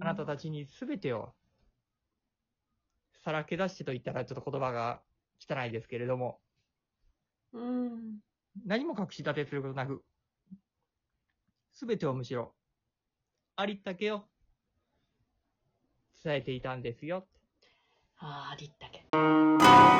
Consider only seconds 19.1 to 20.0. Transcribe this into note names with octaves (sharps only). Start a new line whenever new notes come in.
D#3
E2 G2 C3 F#4 B5 D#6